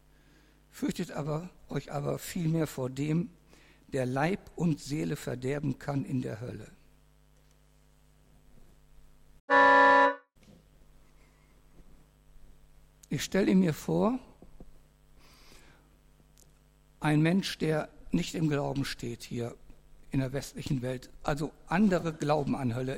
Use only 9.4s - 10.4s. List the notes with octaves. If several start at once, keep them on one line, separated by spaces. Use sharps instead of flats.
C#4 B4 C#5 D5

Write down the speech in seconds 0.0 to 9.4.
Fürchtet aber euch aber vielmehr vor dem, der Leib und Seele verderben kann in der Hölle.